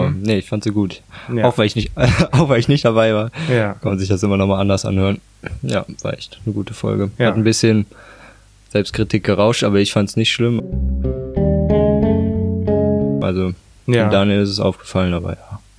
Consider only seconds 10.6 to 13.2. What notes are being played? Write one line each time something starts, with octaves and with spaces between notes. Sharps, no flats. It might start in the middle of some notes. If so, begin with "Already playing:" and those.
Already playing: C3 F#3
C2
C3
D#2 G3
C#3 G#3
F#2 A3
F#2
C#3 G#3
C#3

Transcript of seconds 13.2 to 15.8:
Also Ja. Daniel ist es aufgefallen, aber ja.